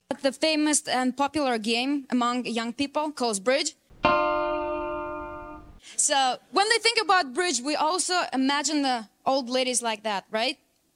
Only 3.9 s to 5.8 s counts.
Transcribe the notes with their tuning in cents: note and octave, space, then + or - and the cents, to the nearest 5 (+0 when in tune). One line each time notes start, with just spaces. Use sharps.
D4 +45 F4 +0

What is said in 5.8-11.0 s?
So when they think about bridge, we also imagine the old ladies like that, right?